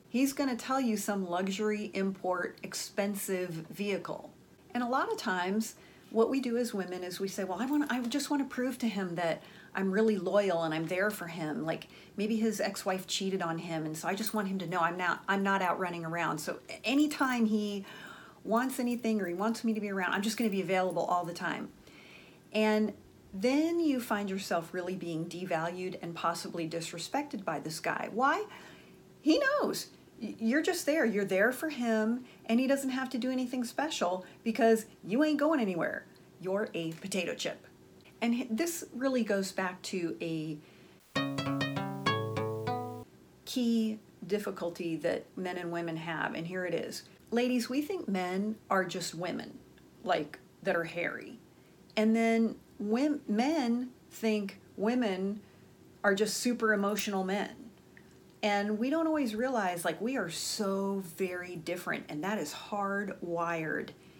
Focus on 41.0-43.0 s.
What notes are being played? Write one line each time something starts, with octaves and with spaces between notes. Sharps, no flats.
C#3 D#5
E5
C#3
D#5
G3
A2 C#5
A2
B3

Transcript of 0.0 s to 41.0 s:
He's going to tell you some luxury, import, expensive vehicle. And a lot of times, what we do as women is we say, well, I want, I just want to prove to him that I'm really loyal and I'm there for him. Like maybe his ex-wife cheated on him and so I just want him to know I'm not I'm not out running around. So anytime he wants anything or he wants me to be around, I'm just going to be available all the time. And then you find yourself really being devalued and possibly disrespected by this guy. Why? He knows. You're just there. You're there for him, and he doesn't have to do anything special because you ain't going anywhere. You're a potato chip. And this really goes back to a